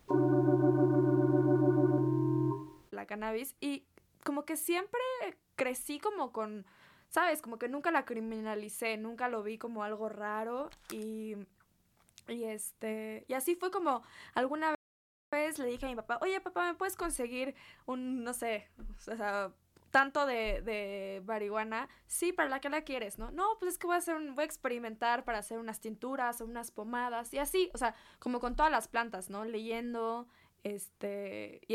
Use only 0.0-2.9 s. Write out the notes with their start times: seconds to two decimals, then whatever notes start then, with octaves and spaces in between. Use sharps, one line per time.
0.10 C3 D4 D#4 F4 F#4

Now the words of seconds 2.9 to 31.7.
la cannabis y como que siempre crecí como con, ¿sabes? Como que nunca la criminalicé, nunca lo vi como algo raro y, y este, y así fue como alguna le dije a mi papá, oye papá, ¿me puedes conseguir un, no sé, o sea, tanto de, de marihuana? Sí, ¿para la que la quieres? ¿No? No, pues es que voy a hacer un, voy a experimentar para hacer unas tinturas o unas pomadas y así, o sea, como con todas las plantas, ¿no? Leyendo, este, y